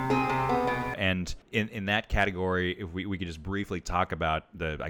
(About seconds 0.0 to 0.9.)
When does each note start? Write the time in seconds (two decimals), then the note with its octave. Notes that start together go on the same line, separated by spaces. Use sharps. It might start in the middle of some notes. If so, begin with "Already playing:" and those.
Already playing: C3
0.10 C4 G#4
0.29 C3
0.49 B3
0.67 B2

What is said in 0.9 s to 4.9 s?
And in, in that category, if we, we could just briefly talk about the, I